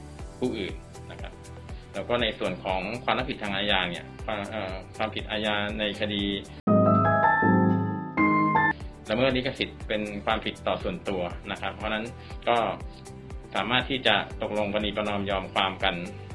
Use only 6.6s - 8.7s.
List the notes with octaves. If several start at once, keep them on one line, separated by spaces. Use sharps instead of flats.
G#2 D#3 F#3 C4 D#5 D#6
E5 E6
G#5 G#6
A5 A6
G#2 D#3 F#3 C4
D#3 G#3 D#4 C6 C7
A5 A6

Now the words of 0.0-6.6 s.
ผู้อื่นนะครับแล้วก็ในส่วนของความรับผิดทางอาญาเนี่ยความผิดอาญาในคดี